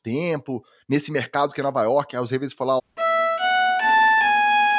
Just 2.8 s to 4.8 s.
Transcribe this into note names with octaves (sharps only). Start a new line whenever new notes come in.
E5
F#5
A5
G#5